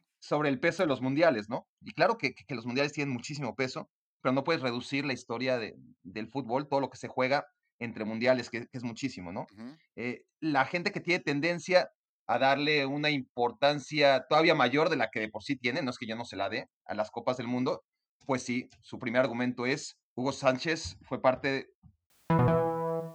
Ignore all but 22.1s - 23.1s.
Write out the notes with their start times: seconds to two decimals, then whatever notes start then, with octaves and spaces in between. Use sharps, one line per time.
22.30 E3
22.39 B2
22.48 E3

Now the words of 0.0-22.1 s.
sobre el peso de los mundiales, ¿no? Y claro que, los mundiales tienen muchísimo peso, pero no puedes reducir la historia del fútbol, todo lo que se juega entre mundiales, que, es muchísimo, ¿no? Eh, la gente que tiene tendencia a darle una importancia todavía mayor de la que de por sí tiene, no es que yo no se la dé, a las Copas del Mundo, pues sí, su primer argumento es, Hugo Sánchez fue parte